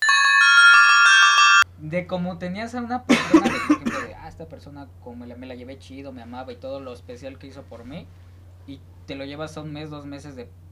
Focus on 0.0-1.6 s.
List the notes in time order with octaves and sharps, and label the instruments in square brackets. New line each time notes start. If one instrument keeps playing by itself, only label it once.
[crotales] A6
C#6 G#6
C#6
F6
F6
D6
D6
F6 G6
D6
D6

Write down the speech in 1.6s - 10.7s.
de como tenías a una persona, de, por ejemplo, de, ah, esta persona como me la, me la llevé chido, me amaba y todo lo especial que hizo por mí, y te lo llevas a un mes, dos meses de